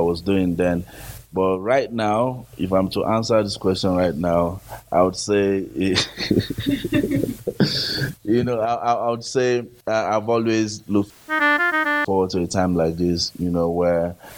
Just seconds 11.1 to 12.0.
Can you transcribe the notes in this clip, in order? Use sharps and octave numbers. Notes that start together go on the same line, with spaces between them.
D#4
D4
F4
D#4
D4